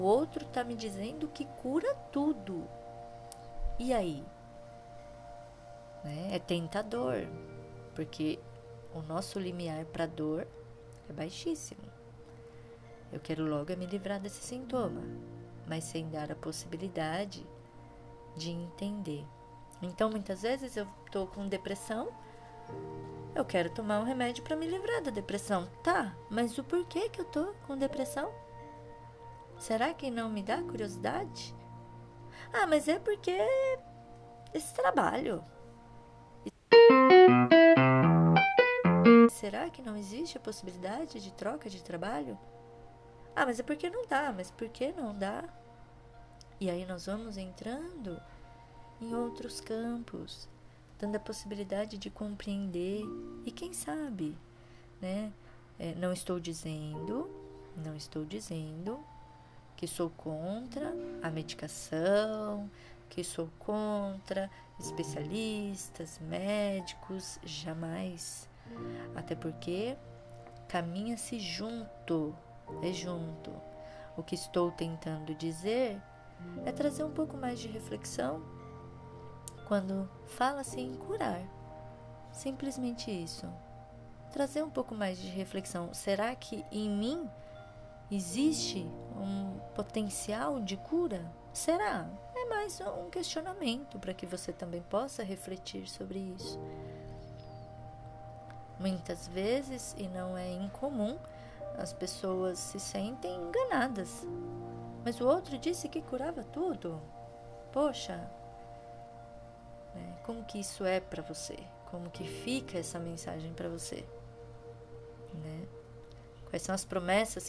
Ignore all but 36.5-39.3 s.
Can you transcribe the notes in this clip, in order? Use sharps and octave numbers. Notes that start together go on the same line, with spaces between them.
A#4
C4
F#4
B2
E4
C3
E2
G5
B4
F2
A#3